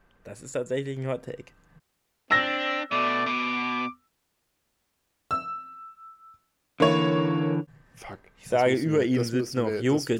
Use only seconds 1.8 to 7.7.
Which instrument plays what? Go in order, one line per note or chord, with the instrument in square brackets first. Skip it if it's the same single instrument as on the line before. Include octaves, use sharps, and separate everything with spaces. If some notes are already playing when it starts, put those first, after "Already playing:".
[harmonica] C4 [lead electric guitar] D4 [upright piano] E6 A#6
[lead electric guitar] B2 [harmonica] A3 D5
[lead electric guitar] B2 [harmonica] D6
[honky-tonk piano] E6
[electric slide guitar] D3 E3 [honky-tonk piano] A#3 C#5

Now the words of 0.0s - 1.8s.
Das ist tatsächlich ein Hot Take.